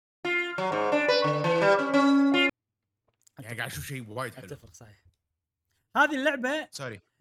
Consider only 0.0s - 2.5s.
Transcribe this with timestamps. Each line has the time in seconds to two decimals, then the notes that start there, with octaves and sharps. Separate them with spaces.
0.25 F4
0.58 F#3
0.72 G#2
0.92 D4
1.08 B4
1.24 D3
1.44 E3
1.62 G3
1.79 C#4
1.94 C#4
2.34 F4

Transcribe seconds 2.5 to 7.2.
يعني قاعد أشوف شيء وايد حلو. أتفق صحيح. هذه اللعبة sorry